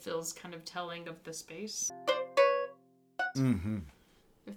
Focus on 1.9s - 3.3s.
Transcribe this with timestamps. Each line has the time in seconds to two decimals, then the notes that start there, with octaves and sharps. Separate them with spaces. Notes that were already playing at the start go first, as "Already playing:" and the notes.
Already playing: C3 F3
2.08 C5 D5
2.37 B4 C#5
3.19 F#5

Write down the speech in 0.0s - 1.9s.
feels kind of telling of the space.